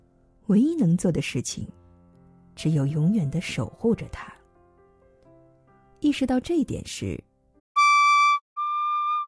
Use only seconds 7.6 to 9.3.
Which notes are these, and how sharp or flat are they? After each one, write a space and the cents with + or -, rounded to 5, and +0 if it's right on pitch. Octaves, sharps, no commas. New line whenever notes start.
D6 -15
D6 +30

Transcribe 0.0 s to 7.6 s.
唯一能做的事情，只有永远的守护着他。意识到这一点时，